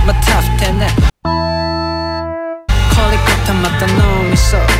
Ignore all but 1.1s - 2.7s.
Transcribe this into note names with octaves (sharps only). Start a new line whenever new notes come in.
E2 E4 A5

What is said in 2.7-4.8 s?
凝り固まった脳みそ